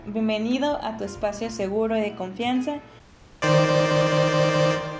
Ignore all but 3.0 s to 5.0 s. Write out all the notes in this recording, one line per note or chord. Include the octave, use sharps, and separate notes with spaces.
D#3 C5 D5